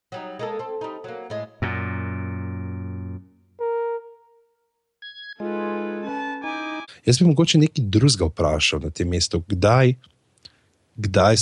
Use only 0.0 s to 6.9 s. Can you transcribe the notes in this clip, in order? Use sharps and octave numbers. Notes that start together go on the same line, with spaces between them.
F#3 G3 D#4
G#3 A#3 A4
C4 A4
G3 D#4
F#3 A#3
A2 G#3
F#2 A#2
A#4
G#6
G#3 D#4 F4 A4 B4
C#4 B4 A5
D#4 E4 G#5 D6